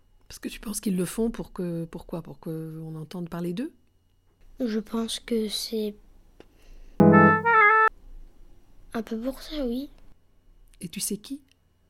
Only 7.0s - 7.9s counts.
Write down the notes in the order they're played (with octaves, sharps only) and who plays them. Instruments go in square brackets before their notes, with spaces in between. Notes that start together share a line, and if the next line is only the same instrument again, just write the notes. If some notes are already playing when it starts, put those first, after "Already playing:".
Already playing: [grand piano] G2 E3 G#3
[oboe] A4
A#4
A4
G#4
A4